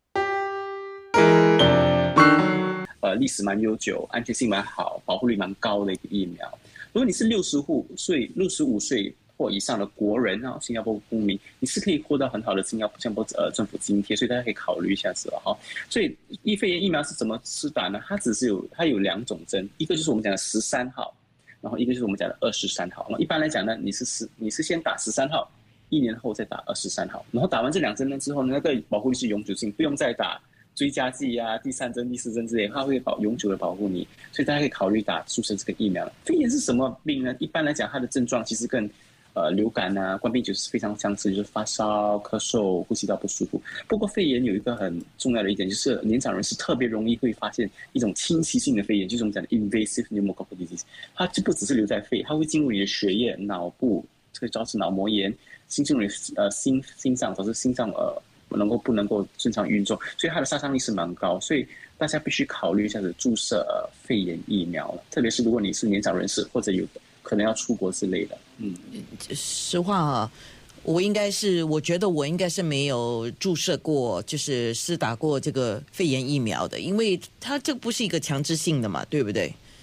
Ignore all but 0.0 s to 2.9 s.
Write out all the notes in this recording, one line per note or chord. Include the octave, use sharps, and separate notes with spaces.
G4
E3 G#3 A#4
F2 C3 D4 G7
D3 D#3 C#6 E6 F#6 C7
F#3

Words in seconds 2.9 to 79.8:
呃，历史蛮悠久，安全性蛮好，保护率蛮高的一个疫苗。如果你是六十户岁、六十五岁或以上的国人啊，新加坡公民，你是可以获得很好的新加坡呃政府津贴，所以大家可以考虑一下子了哈。所以疫肺炎疫苗是怎么施打呢？它只是有它有两种针，一个就是我们讲的十三号，然后一个就是我们讲的二十三号。那一般来讲呢，你是十你是先打十三号，一年后再打二十三号，然后打完这两针呢之后呢，那个保护力是永久性，不用再打。追加剂啊，第三针、第四针之类，它会保永久的保护你，所以大家可以考虑打注射这个疫苗。肺炎是什么病呢？一般来讲，它的症状其实跟呃流感啊、冠病毒是非常相似，就是发烧、咳嗽、呼吸道不舒服。不过肺炎有一个很重要的一点，就是年长人是特别容易会发现一种侵袭性的肺炎，就是我们讲的 invasive pneumococcal disease。它就不只是留在肺，它会进入你的血液、脑部，可以导致脑膜炎，进入你呃心心脏，导致心脏呃。能够不能够正常运作，所以它的杀伤力是蛮高，所以大家必须考虑一下子注射肺炎疫苗了。特别是如果你是年长人士或者有可能要出国之类的。嗯，实话啊，我应该是我觉得我应该是没有注射过，就是施打过这个肺炎疫苗的，因为它这不是一个强制性的嘛，对不对？